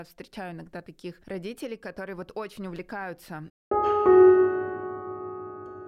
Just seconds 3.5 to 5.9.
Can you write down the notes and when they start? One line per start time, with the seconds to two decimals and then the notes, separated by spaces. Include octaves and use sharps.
3.71 G#4
4.06 F#4